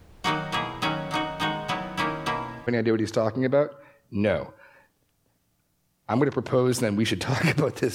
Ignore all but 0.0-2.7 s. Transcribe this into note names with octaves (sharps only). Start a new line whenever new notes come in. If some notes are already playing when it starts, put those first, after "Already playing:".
D#3 F#3 A#3 D#4 F#4
B2 A#3 E4 G#4
D#3 F#3 C#4 F#4
F#3 A#3 D#4 F#4
D#3 G#3 D#4 F#4
D#3 F#3 B3 E4
D#3 A#3 C#4 E4
B2 A#3 E4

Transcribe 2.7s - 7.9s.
any idea what he's talking about? No. I'm going to propose then we should talk about this